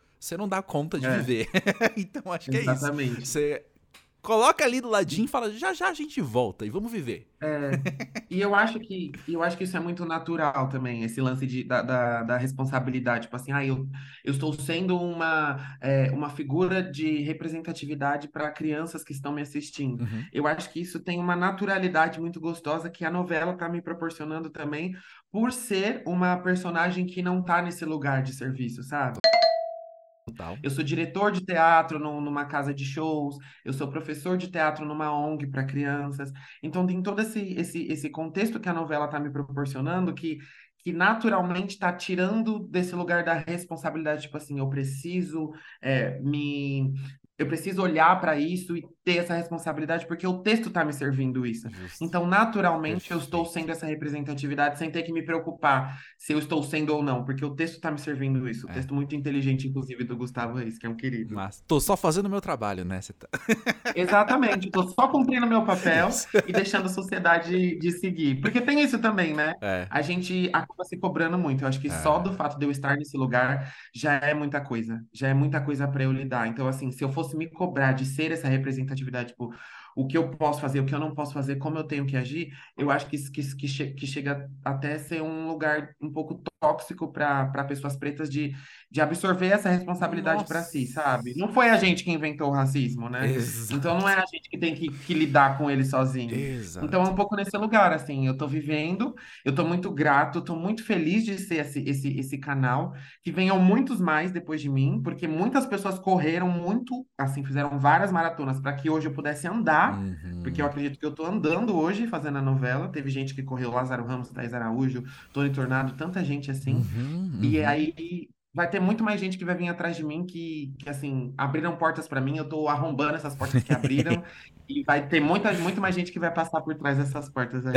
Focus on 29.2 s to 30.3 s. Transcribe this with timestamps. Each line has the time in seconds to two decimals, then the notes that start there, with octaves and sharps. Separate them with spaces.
29.24 E5
29.33 F5
29.42 E5